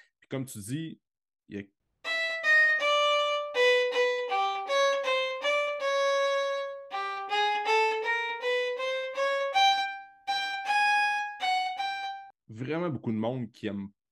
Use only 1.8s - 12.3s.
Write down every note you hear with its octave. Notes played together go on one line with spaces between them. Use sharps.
E5
D#5
D5
B4
B4
G4
C#5
C5
D5
C#5
G4
G#4
A4
A#4
B4
C5
C#5
G5
G5
G#5
F#5
G5